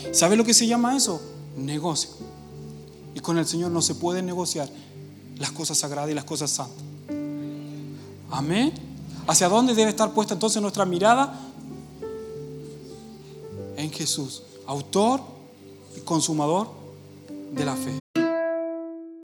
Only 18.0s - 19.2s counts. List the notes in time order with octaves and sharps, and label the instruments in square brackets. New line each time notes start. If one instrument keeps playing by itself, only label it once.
[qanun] E4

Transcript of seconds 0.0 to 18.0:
¿Sabe lo que se llama eso? Negocio. Y con el Señor no se puede negociar las cosas sagradas y las cosas santas. Amén. ¿Hacia dónde debe estar puesta entonces nuestra mirada? En Jesús, autor y consumador de la fe.